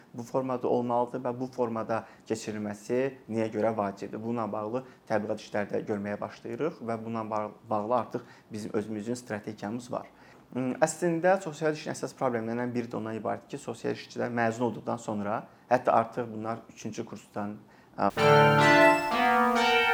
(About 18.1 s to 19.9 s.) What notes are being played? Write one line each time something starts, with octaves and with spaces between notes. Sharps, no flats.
A1 D3 D4 A4 G5 F6
D4 F4 E5 A5
E7
A#3 B3
A#4 F#5 G5 A5